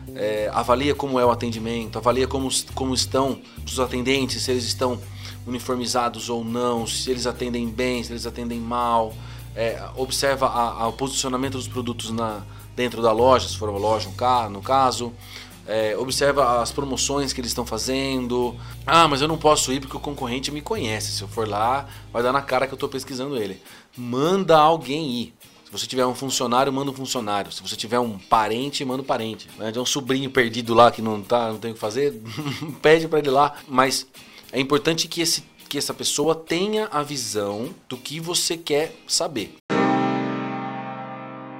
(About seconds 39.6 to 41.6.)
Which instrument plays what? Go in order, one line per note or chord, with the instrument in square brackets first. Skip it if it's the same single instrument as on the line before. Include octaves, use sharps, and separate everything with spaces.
[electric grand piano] C3 D#3 G3 A3